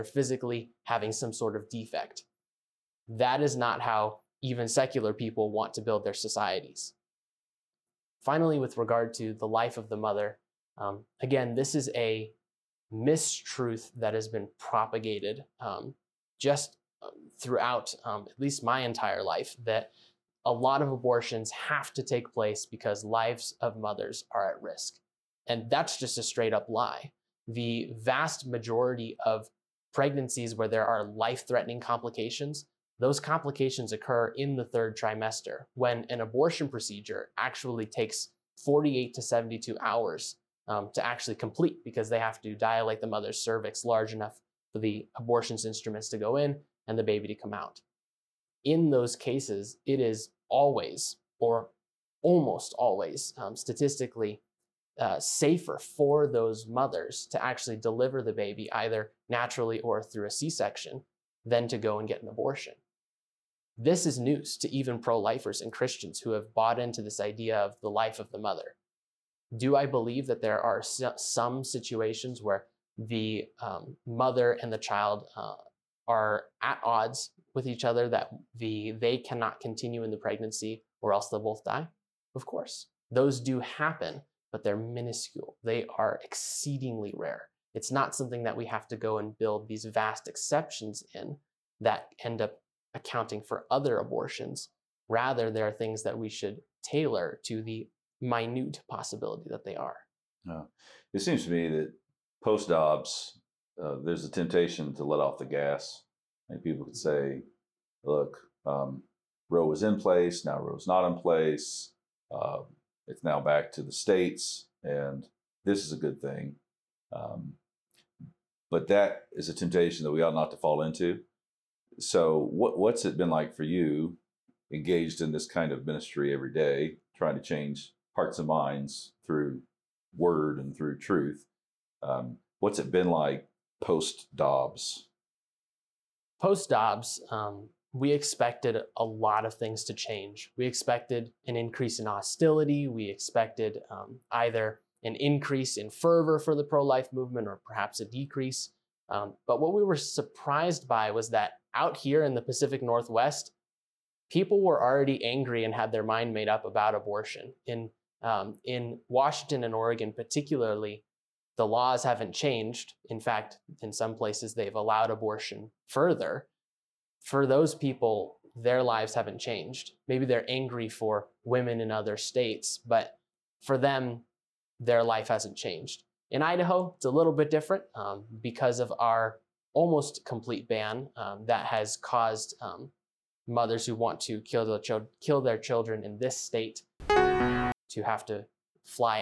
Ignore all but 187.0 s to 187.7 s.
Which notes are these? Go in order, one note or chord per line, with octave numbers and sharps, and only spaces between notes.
G#4
C#2 F#4
B2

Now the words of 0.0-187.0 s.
physically having some sort of defect. That is not how even secular people want to build their societies. Finally, with regard to the life of the mother, um, again, this is a mistruth that has been propagated um, just um, throughout um, at least my entire life that a lot of abortions have to take place because lives of mothers are at risk. And that's just a straight up lie. The vast majority of pregnancies where there are life threatening complications, those complications occur in the third trimester when an abortion procedure actually takes 48 to 72 hours um, to actually complete because they have to dilate the mother's cervix large enough for the abortions instruments to go in and the baby to come out. In those cases, it is always or almost always um, statistically uh, safer for those mothers to actually deliver the baby either naturally or through a C section than to go and get an abortion. This is news to even pro lifers and Christians who have bought into this idea of the life of the mother. Do I believe that there are some situations where the um, mother and the child uh, are at odds with each other, that the they cannot continue in the pregnancy or else they'll both die? Of course. Those do happen, but they're minuscule. They are exceedingly rare. It's not something that we have to go and build these vast exceptions in that end up accounting for other abortions. Rather, there are things that we should tailor to the minute possibility that they are. Uh, it seems to me that post Dobbs, uh, there's a temptation to let off the gas. And people could say, look, um, Roe was in place, now Roe's not in place. Uh, it's now back to the states, and this is a good thing. Um, but that is a temptation that we ought not to fall into. So, what, what's it been like for you, engaged in this kind of ministry every day, trying to change hearts and minds through word and through truth? Um, what's it been like post Dobbs? Post Dobbs, um, we expected a lot of things to change. We expected an increase in hostility. We expected um, either an increase in fervor for the pro life movement or perhaps a decrease. Um, but what we were surprised by was that out here in the Pacific Northwest, people were already angry and had their mind made up about abortion. In, um, in Washington and Oregon, particularly, the laws haven't changed. In fact, in some places, they've allowed abortion further. For those people, their lives haven't changed. Maybe they're angry for women in other states, but for them, their life hasn't changed. In Idaho, it's a little bit different um, because of our almost complete ban um, that has caused um, mothers who want to kill their, ch- kill their children in this state